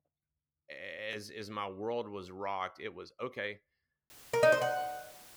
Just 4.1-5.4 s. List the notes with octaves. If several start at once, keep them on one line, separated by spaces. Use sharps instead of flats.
A#4
D#4
C5
F#5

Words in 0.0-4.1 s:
as as my world was rocked, it was okay.